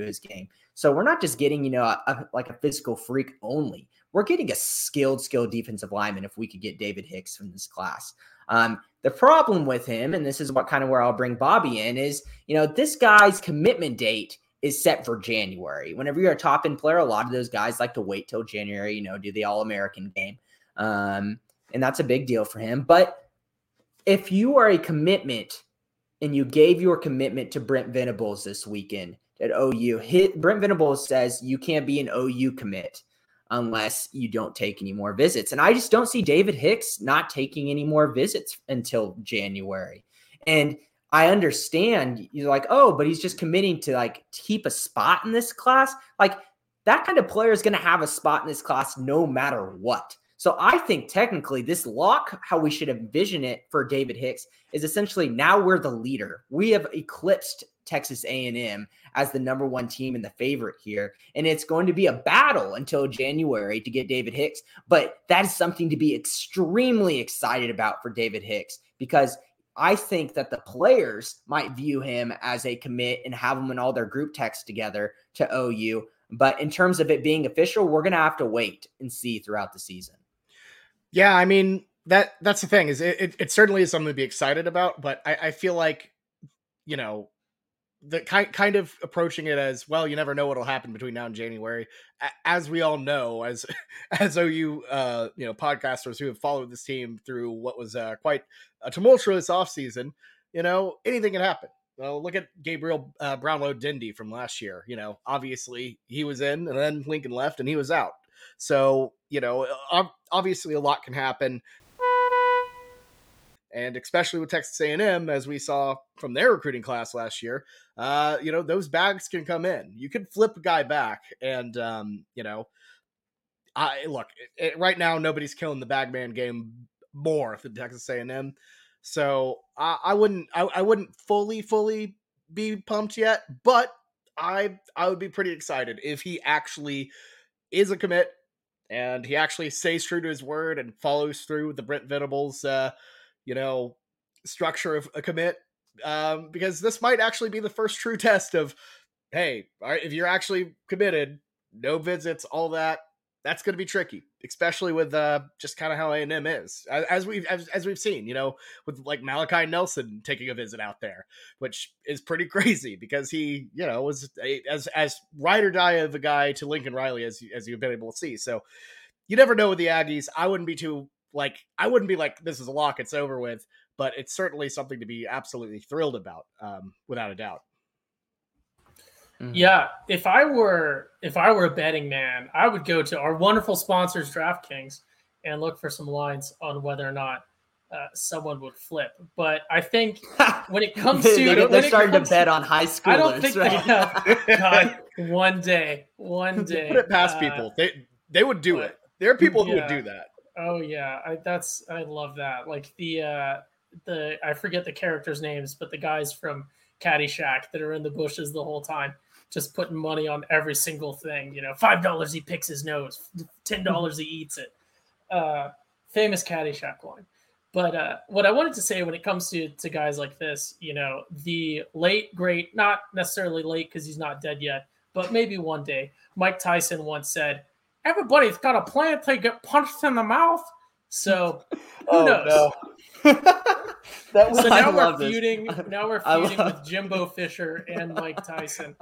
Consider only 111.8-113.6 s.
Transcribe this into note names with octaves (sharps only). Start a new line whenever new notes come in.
B4
B4